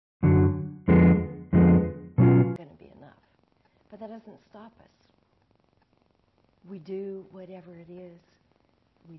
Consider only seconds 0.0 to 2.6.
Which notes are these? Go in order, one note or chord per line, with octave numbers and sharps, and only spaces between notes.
F#2 D3 F#3
F2 D3 F3 G#3 B3
F2 D3 F3 G#3 B3
B2 F#3 C#4 F4